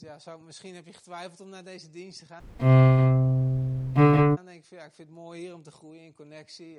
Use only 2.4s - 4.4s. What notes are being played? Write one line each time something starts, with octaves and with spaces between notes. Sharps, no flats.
C3
D3